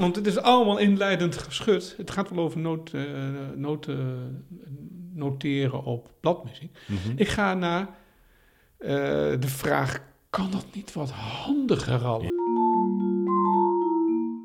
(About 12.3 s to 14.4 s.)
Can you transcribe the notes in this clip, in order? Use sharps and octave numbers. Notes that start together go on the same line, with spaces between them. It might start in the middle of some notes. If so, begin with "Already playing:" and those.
Already playing: F4
A#5
A#3
A5
G3
F4
G3 C6
A#5
A5
F4 A#5
E4
A#3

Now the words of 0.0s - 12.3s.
Want het is allemaal inleidend geschud. Het gaat wel over noot, eh, noten noteren op bladmuziek. Mhm. Ik ga naar de vraag, kan dat niet wat handiger allemaal?